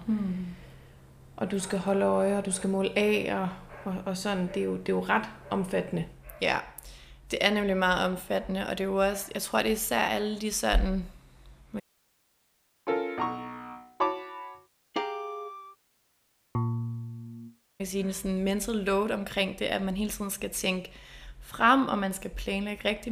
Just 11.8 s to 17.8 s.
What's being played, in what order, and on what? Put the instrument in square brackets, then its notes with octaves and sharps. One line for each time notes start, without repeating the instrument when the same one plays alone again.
[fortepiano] C#4 F4 A4 A#4
B1 A#5 C#6
F#4 C#5 A5 B5 D6
[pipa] G4 [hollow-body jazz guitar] G#4 F5 A#5 [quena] D6
[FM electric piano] A#2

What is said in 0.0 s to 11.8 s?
mm og du skal holde øje, og du skal måle af, og, og, og sådan. Det er, jo, det er jo ret omfattende. Ja, det er nemlig meget omfattende, og det er jo også, jeg tror det er især alle de sådan, man